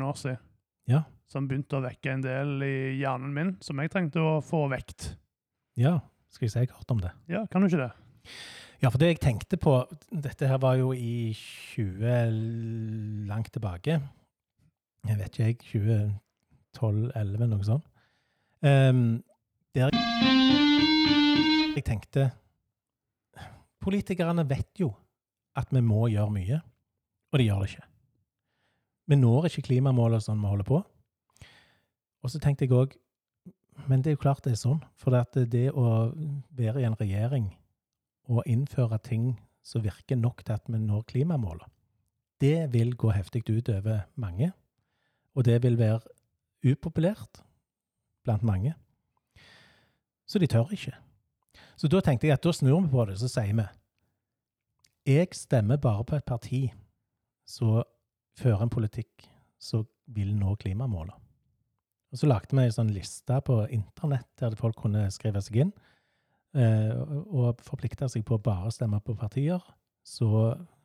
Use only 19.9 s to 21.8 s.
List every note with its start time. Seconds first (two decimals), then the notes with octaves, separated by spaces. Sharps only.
19.93 A#3
20.22 C4
20.50 D4
20.79 D#4
21.06 D4
21.36 D#4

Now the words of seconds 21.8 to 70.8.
jeg tenkte Politikerne vet jo at vi må gjøre mye, og de gjør det ikke. Vi når ikke klimamålet sånn vi holder på. Og så tenkte jeg òg Men det er jo klart det er sånn. For det, det å være i en regjering og innføre ting som virker nok til at vi når klimamålet, det vil gå heftig ut over mange. Og det vil være upopulært blant mange. Så de tør ikke. Så da tenkte jeg at da snur vi på det, så sier vi Jeg stemmer bare på et parti som fører en politikk som vil nå klimamålet. Og så lagde vi en sånn liste på internett der folk kunne skrive seg inn eh, og forplikte seg på å bare stemme på partier som